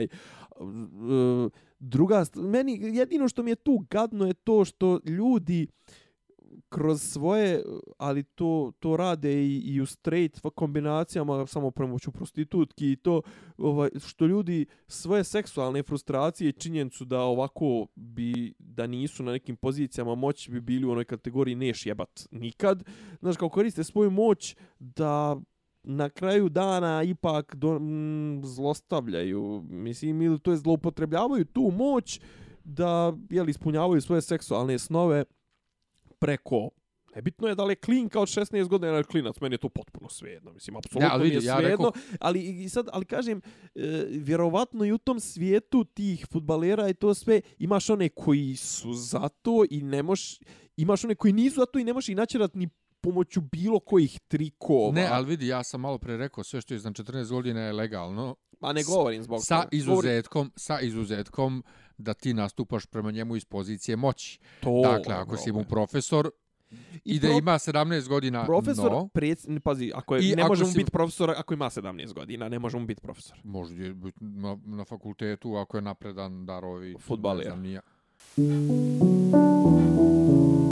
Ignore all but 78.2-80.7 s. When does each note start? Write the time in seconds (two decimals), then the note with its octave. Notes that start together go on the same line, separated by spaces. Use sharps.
78.37 D3
78.69 B3
79.01 F#3
79.33 D4
79.64 E2
79.97 E3
80.28 C#3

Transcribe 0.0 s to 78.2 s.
E, druga, meni jedino što mi je tu gadno je to što ljudi kroz svoje, ali to, to rade i, i u straight kombinacijama samo premoću prostitutki i to ovaj, što ljudi svoje seksualne frustracije činjencu da ovako bi, da nisu na nekim pozicijama moći bi bili u onoj kategoriji neš jebat nikad. Znaš, kao koriste svoju moć da na kraju dana ipak do, mm, zlostavljaju, mislim, ili to je zloupotrebljavaju tu moć da jel, ispunjavaju svoje seksualne snove preko Nebitno je da li je klinka od 16 godina ili klinac, meni je to potpuno svejedno, mislim, apsolutno ali vidi, mi je ja svejedno, rekao- ali i sad, ali kažem, e, vjerovatno i u tom svijetu tih futbalera i to sve, imaš one koji su za to i ne moš, imaš one koji nisu za to i ne možeš ih načerat ni pomoću bilo kojih trikova. Ne, ali vidi, ja sam malo pre rekao, sve što je iznad 14 godina je legalno, Ma ne govorim zbog sa toga. Izuzetkom, sa izuzetkom da ti nastupaš prema njemu iz pozicije moći. To, dakle, ako si mu profesor i, I da pro- ima 17 godina, Profesor, no, preds, pazi, ako je, I ne ako možemo si- biti profesor ako ima 17 godina, ne možemo biti profesor. može biti na, na fakultetu ako je napredan darovi. Fudbaler. ne znam ni ja.